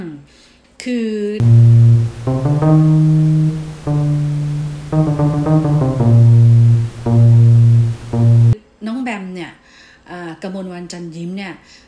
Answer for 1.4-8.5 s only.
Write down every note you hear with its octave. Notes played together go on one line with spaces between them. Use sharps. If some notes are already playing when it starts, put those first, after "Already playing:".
Already playing: A#2
C3
D3
D#3
D3
D#3
D3
D3
D3
D#3
D3
C3
A#2
A#2
A#2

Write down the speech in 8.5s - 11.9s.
น้องแบมเนี่ยกมลวันจันยิ้มเนี่ย